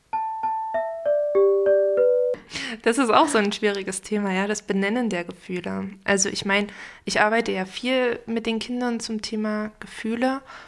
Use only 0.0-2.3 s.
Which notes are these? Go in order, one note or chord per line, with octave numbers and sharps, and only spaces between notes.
A5
A5
E5
D5
G4
D5
B4